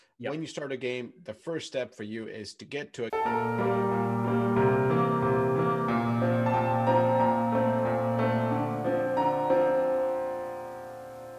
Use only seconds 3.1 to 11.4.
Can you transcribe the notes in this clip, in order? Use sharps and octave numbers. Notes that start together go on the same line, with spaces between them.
A4
A#2 A#4
G3 A#3
A#2
G3 A#3
C3 A#4
E3 A#3
C3
E3 A#3
A#2
F3 C4
A5
A#2 G5
F3 C4 A#5
A#2 A#5
A3 C4
A#2
A3 C4
D3
F3 C4
D3 A#5
F3 C4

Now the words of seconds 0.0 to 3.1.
yep. when you start a game, the first step for you is to get to a